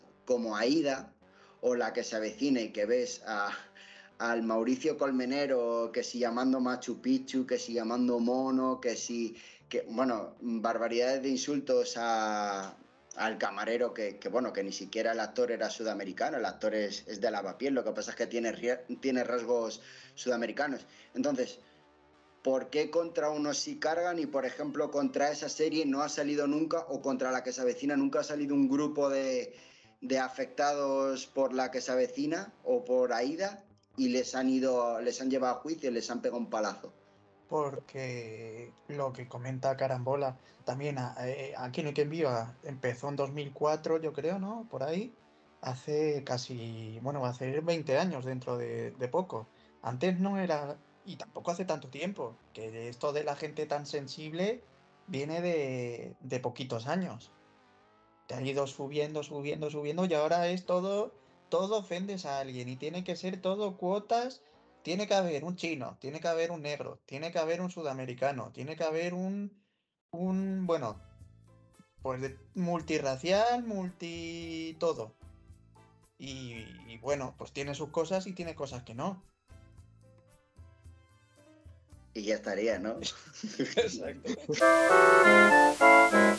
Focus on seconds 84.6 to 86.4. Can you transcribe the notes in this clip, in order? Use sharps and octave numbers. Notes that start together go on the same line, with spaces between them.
E4 C5 D5
E3 F#3 F#4 G4 A4 F#5
G#2 C3 G#3 F4
D3 F3 D4 A5
A3 C#4 E4 F5
F#2 C3 G#3 E4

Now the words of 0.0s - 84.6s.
como Aida, o la que se avecina y que ves a, al Mauricio Colmenero, que si llamando Machu Picchu, que si llamando mono, que si, que, bueno, barbaridades de insultos a, al camarero, que, bueno, que ni siquiera el actor era sudamericano, el actor es, es de lavapiel, lo que pasa es que tiene, tiene rasgos sudamericanos. Entonces, ¿por qué contra unos sí cargan y, por ejemplo, contra esa serie no ha salido nunca, o contra la que se avecina nunca ha salido un grupo de de afectados por la que se avecina o por AIDA y les han ido, les han llevado a juicio les han pegado un palazo. Porque lo que comenta Carambola, también eh, aquí no hay quien viva, empezó en 2004 yo creo, ¿no? Por ahí. hace casi, bueno, ser 20 años dentro de, de poco. Antes no era, y tampoco hace tanto tiempo, que esto de la gente tan sensible viene de, de poquitos años. Te ha ido subiendo, subiendo, subiendo y ahora es todo, todo ofendes a alguien y tiene que ser todo cuotas. Tiene que haber un chino, tiene que haber un negro, tiene que haber un sudamericano, tiene que haber un, un bueno, pues de- multirracial, multi todo. Y, y bueno, pues tiene sus cosas y tiene cosas que no. Y ya estaría, ¿no? Exacto.